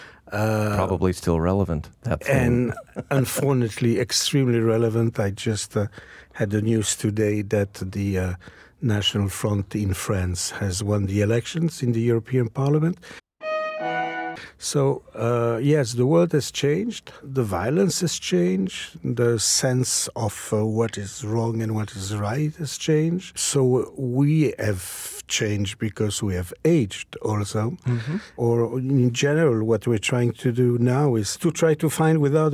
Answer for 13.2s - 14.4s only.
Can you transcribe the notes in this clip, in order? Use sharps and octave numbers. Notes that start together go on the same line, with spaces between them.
D#5
E3 F#5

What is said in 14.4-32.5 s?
So, uh, yes, the world has changed, the violence has changed, the sense of uh, what is wrong and what is right has changed. So, we have changed because we have aged also. Mm-hmm. Or, in general, what we're trying to do now is to try to find without